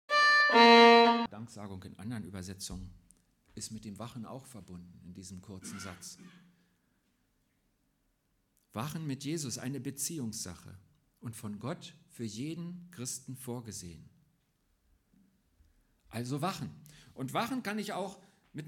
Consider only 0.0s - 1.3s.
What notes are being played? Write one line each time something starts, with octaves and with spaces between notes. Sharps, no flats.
D5
A#3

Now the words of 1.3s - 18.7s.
Danksagung in anderen Übersetzungen, ist mit dem Wachen auch verbunden in diesem kurzen Satz. Wachen mit Jesus eine Beziehungssache und von Gott für jeden Christen vorgesehen. Also wachen. Und wachen kann ich auch mit